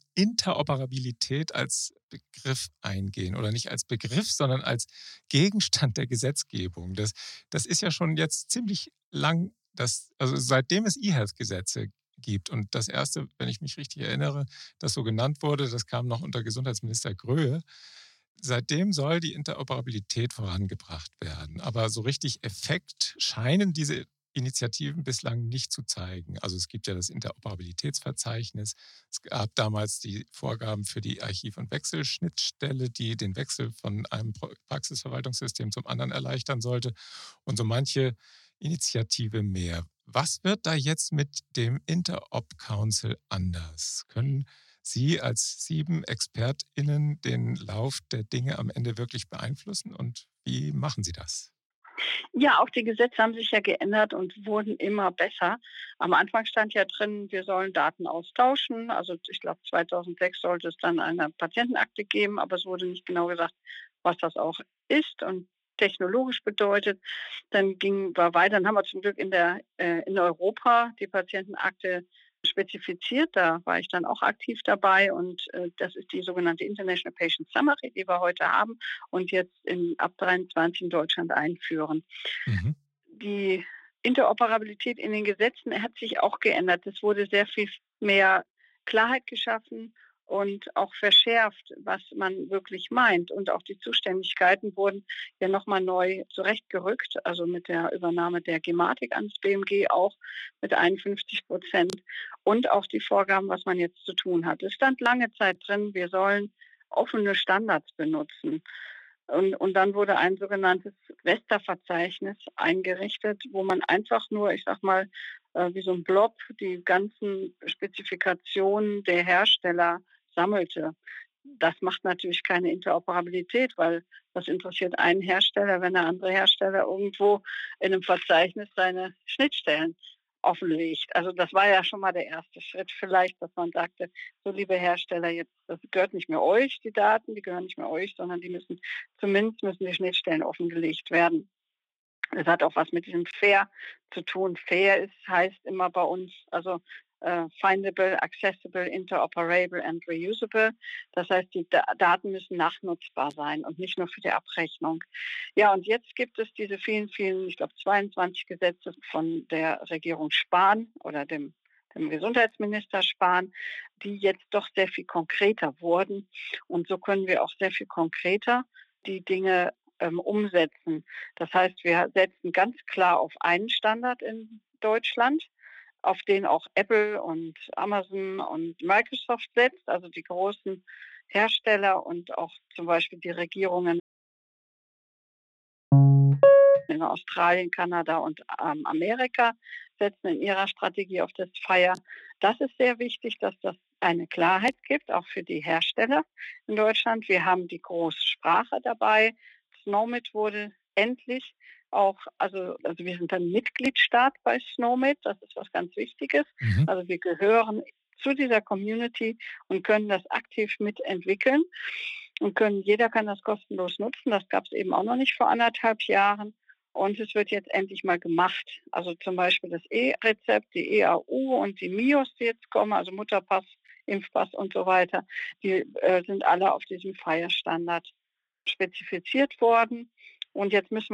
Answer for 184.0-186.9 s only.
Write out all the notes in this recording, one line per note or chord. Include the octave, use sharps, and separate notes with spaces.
C#3
C#5